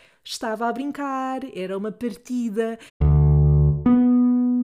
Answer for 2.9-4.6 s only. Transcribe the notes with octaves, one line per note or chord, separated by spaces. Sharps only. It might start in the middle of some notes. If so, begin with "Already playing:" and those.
D2
B3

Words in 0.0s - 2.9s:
estava a brincar, era uma partida.